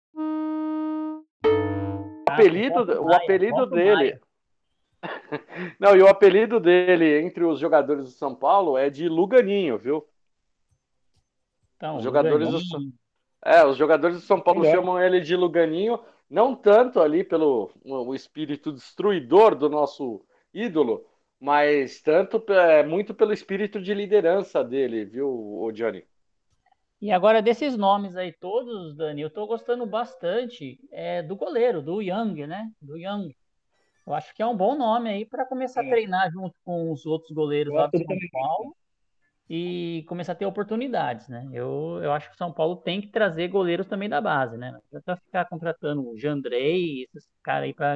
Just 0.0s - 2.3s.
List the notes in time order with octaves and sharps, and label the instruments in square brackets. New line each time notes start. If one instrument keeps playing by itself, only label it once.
[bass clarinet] D#4
[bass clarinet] G2 [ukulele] D#4 A4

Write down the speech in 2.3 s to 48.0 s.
apelido, o Maia, apelido dele... Não, e o apelido dele entre os jogadores do São Paulo é de Luganinho, viu? Então, os jogadores do, é, os jogadores do São Paulo chamam ele de Luganinho, não tanto ali pelo o espírito destruidor do nosso ídolo, mas tanto é, muito pelo espírito de liderança dele, viu, o Johnny? E agora desses nomes aí todos, Dani, eu tô gostando bastante é, do goleiro, do Young, né? Do Young. Eu acho que é um bom nome aí para começar é. a treinar junto com os outros goleiros lá do São Paulo e começar a ter oportunidades, né? Eu, eu acho que o São Paulo tem que trazer goleiros também da base, né? Não ficar contratando o Jandrei, esses caras aí para